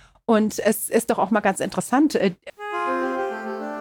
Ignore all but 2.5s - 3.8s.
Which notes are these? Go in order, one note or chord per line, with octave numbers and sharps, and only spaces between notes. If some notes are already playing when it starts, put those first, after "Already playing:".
G#4
F4
C4
G4
G4
A3
A3
D4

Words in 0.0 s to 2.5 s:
Und es ist doch auch mal ganz interessant, äh,